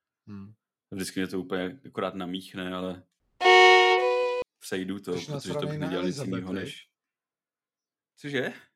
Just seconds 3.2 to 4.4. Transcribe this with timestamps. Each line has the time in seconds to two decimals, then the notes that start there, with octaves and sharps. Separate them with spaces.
3.43 F#4 A#4
4.00 B4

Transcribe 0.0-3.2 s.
Hmm. Vždycky mě to úplně akorát namíchne, ale